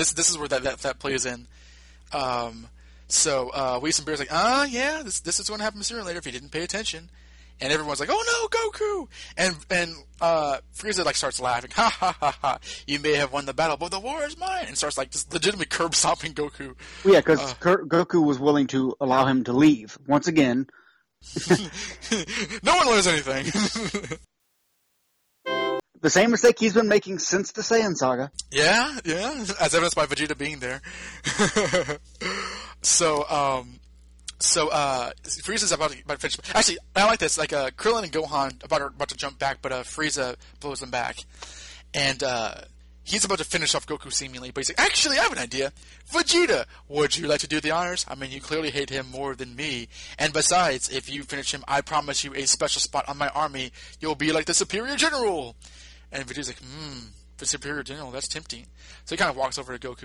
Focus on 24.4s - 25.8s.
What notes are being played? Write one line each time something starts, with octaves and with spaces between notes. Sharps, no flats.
C#2 E4 G4 C5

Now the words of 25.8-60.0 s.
The same mistake he's been making since the Saiyan saga. Yeah, yeah, as evidenced by Vegeta being there. so, um, so uh, Frieza's about to, about to finish. Actually, I like this. Like uh, Krillin and Gohan about to, about to jump back, but uh, Frieza blows them back, and uh, he's about to finish off Goku seemingly. But he's like, "Actually, I have an idea. Vegeta, would you like to do the honors? I mean, you clearly hate him more than me, and besides, if you finish him, I promise you a special spot on my army. You'll be like the superior general." And Vegeta's like, "Hmm." The superior general, that's tempting. So he kind of walks over to Goku.